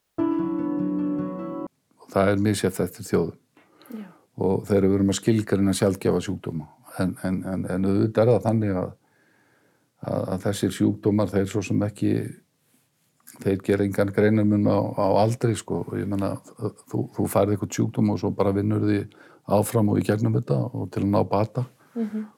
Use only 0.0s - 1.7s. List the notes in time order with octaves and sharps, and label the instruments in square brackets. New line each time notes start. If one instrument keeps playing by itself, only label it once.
[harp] D4 [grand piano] E4
[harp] F#3
B3
F#3
D4
F#3
E4